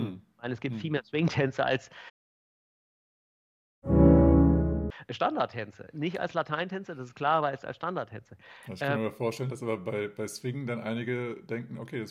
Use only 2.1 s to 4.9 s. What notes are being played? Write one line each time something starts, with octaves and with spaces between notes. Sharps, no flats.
D2 C3 E3 G3 C#4
G#3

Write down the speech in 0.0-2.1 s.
Hm. Weil es gibt hm. viel mehr Swing-Tänze als